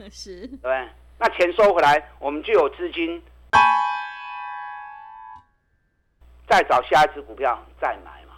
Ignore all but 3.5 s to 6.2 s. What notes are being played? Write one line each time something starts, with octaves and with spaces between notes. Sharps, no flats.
G#5 A5 B5 C#6 G6